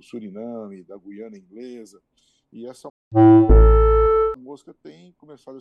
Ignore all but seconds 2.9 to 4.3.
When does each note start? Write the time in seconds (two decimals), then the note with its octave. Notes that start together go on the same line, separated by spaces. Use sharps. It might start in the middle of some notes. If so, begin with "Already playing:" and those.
3.14 A2
3.50 A1 A4